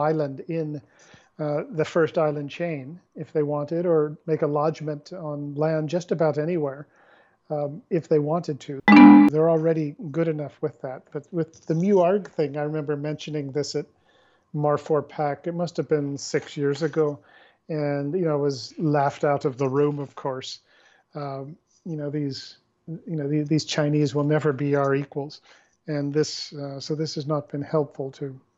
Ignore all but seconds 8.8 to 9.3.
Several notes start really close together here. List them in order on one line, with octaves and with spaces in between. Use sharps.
G#3 D4 B3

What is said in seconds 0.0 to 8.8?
island in uh, the first island chain if they wanted, or make a lodgment on land just about anywhere um, if they wanted to.